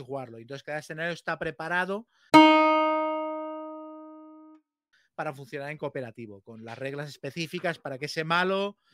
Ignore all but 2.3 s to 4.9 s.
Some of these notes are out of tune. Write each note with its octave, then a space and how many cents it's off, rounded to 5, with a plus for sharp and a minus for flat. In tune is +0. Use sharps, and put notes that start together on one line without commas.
D#4 +0